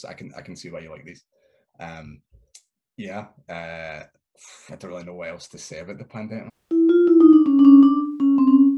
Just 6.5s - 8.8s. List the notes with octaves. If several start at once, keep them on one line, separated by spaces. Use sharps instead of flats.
E4
F4
E4
D#4
D4
C#4
D4
C#4
D4
C#4
C4
C#4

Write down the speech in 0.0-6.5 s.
I can I can see why you like these." Um, yeah, uh, I don't really know what else to say about the pandemic.